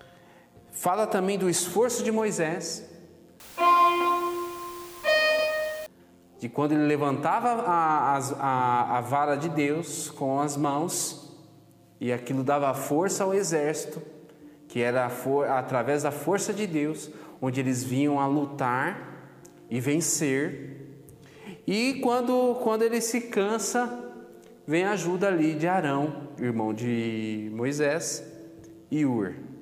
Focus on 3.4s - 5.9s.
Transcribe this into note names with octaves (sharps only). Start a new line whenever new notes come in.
F4
D#5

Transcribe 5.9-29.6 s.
de quando ele levantava a, a, a vara de Deus com as mãos, e aquilo dava força ao exército, que era através da força de Deus, onde eles vinham a lutar e vencer. E quando, quando ele se cansa, vem a ajuda ali de Arão, irmão de Moisés, e Ur,